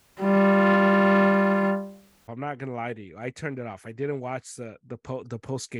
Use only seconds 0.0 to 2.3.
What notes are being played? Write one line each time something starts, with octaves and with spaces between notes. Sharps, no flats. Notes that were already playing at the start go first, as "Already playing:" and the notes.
G3 F4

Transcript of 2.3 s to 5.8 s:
I'm not gonna lie to you. I turned it off. I didn't watch the the po- the post game.